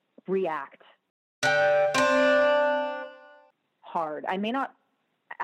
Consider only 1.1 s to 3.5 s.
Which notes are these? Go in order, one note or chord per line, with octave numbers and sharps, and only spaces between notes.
D3 G5
C4 D4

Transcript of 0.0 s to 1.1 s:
react